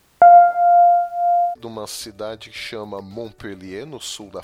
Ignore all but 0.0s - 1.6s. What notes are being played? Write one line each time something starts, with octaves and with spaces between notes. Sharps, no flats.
F5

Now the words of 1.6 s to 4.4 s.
de uma cidade que chama Montpellier, no sul da